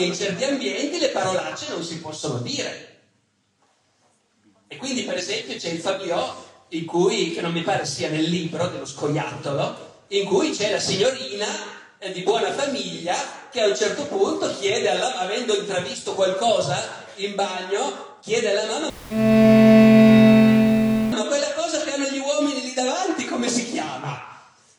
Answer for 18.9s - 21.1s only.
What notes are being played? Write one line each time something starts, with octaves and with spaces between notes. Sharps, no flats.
C3 A3